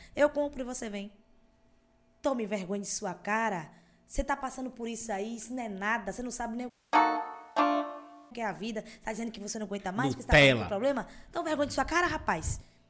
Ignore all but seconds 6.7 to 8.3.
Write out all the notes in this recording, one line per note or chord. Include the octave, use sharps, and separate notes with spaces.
A#3 D#4 F#4 A4
A3 D4 F4